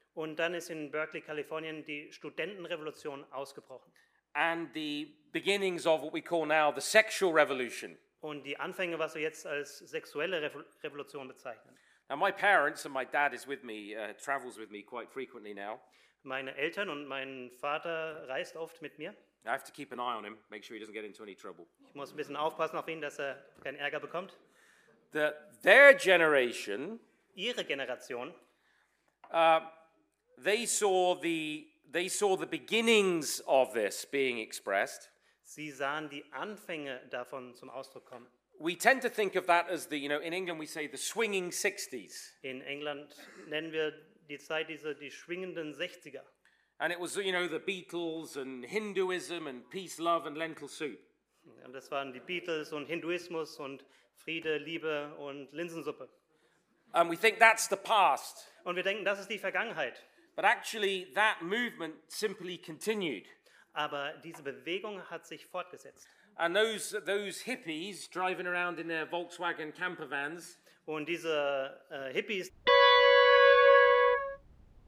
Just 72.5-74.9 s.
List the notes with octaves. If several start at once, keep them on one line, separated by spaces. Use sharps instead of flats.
B4 C#5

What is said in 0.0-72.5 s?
Und dann ist in Berkeley, Kalifornien, die Studentenrevolution ausgebrochen. and the beginnings of what we call now the sexual revolution. Und die Anfänge, was wir jetzt als sexuelle Revo- Revolution bezeichnen. Now, my parents, and my dad is with me, uh, travels with me quite frequently now. Meine Eltern und mein Vater reist oft mit mir. I have to keep an eye on him, make sure he doesn't get into any trouble. Ich muss ein bisschen aufpassen auf ihn, dass er keinen Ärger bekommt. That their generation Ihre Generation, they saw the they saw the beginnings of this being expressed. sie sahen die Anfänge davon zum Ausdruck kommen. We tend to think of that as the you know in England we say the swinging 60s, In England nennen wir die Zeit diese die schwingenden 60er. And it was you know the Beatles and Hinduism and peace, love, and lentil soup. Und das waren die Beatles und Hinduismus und Friede, Liebe und Linsensuppe. And we think that's the past, Und wir denken, das ist die Vergangenheit. but actually that movement simply continued. Aber diese Bewegung hat sich fortgesetzt. And those those hippies driving around in their Volkswagen camper vans, Und diese äh, Hippies,